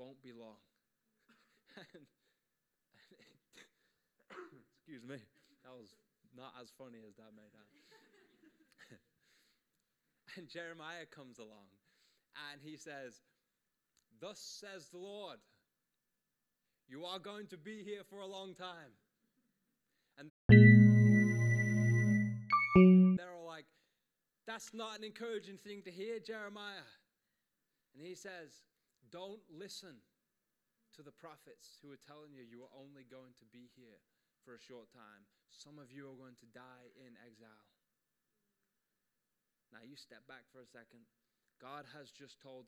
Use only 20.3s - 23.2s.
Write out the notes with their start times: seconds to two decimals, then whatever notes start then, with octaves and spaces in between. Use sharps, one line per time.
20.49 A#2 G#3 B6
22.50 D6 C#7
22.76 F#3